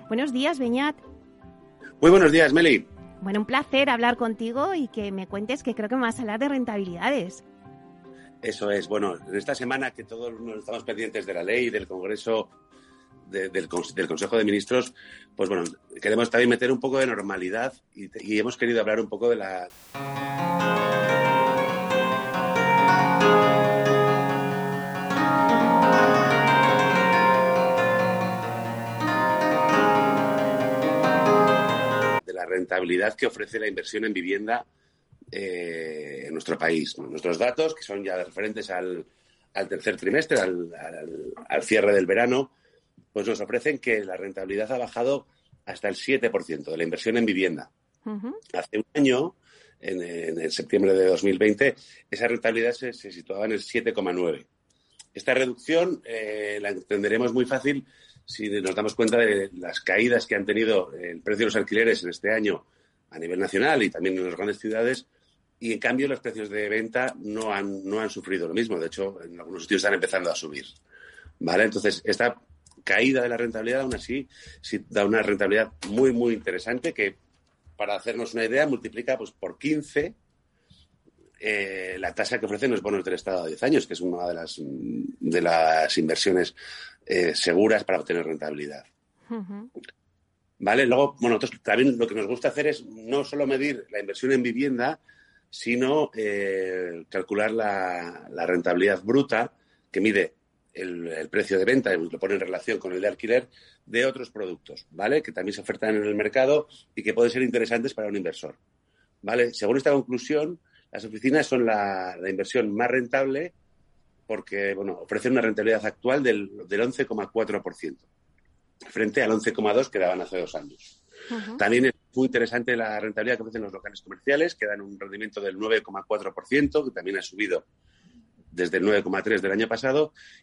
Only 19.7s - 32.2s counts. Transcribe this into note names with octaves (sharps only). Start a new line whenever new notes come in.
C#3
C#3
F3
G#3 C5
C#5
C#3
C5
C#3
A#4
C3 C5
F#3
C#5
F#3
C3 C5
C3
F#3
C#3 A#4
C#3
F#4
F3
G#3 G#4
C#3
C#3
C#3 G#4
F#3
F#3
C#3
C#3
F#3
C#4
C#3 D#4
C#3
A#3
F3
G#3 C4
F#4
G#4
C#3
F#4
C#3
A#4
C3 C5
C#5
F#3
C5
F#3
A#4
C3 F4
C3
F#3
A#2 F4
F#3
F#3
A#2
A#2
F#3
D#4
C3 F4
C3
D#4
D#3
G#3 C#4 D#4
C3
C3
C3
C3
D#3
F#3 C4
C3 G#4
C3 C5
A#2 C5
G#3
A#4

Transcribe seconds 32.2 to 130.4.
de la, rentabilidad que ofrece la inversión en vivienda eh, en nuestro país. Nuestros datos, que son ya referentes al, tercer trimestre, al, cierre del verano, pues nos ofrecen que la rentabilidad ha bajado hasta el 7% de la inversión en vivienda. Hace un año, en, en, septiembre de 2020, esa rentabilidad se, situaba en el 7,9%. Esta reducción eh, la entenderemos muy fácil si nos damos cuenta de las caídas que han tenido el precio de los alquileres en este año a nivel nacional y también en las grandes ciudades, y en cambio los precios de venta no han, no han sufrido lo mismo. De hecho, en algunos sitios están empezando a subir. ¿Vale? Entonces, esta caída de la rentabilidad, aún así, sí da una rentabilidad muy, muy interesante que, para hacernos una idea, multiplica pues, por 15 eh, la tasa que ofrecen los bonos del Estado a 10 años, que es una de las, de las inversiones eh, seguras para obtener rentabilidad. ¿Vale? Luego, bueno, también lo que nos gusta hacer es no solo medir la inversión en vivienda, sino eh, calcular la, rentabilidad bruta que mide el, precio de venta, lo pone en relación con el de alquiler de otros productos, ¿vale? Que también se ofertan en el mercado y que pueden ser interesantes para un inversor, ¿vale? Según esta conclusión, las oficinas son la, inversión más rentable porque, bueno, ofrecen una rentabilidad actual del, del 11,4% frente al 11,2 que daban hace dos años. También es muy interesante la rentabilidad que ofrecen los locales comerciales, que dan un rendimiento del 9,4%, que también ha subido desde el 9,3 del año pasado,